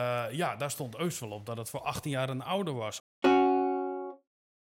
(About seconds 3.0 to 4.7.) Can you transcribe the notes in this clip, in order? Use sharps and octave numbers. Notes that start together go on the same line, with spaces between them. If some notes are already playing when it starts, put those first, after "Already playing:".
C#4 F#4